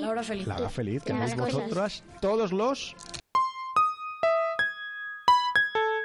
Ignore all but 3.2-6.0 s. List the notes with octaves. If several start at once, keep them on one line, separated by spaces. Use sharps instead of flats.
C6
D#6
E5
G#6
B5
G#6
A4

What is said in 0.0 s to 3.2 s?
Laura Feliz. Laura Feliz, que veis vosotras todos los...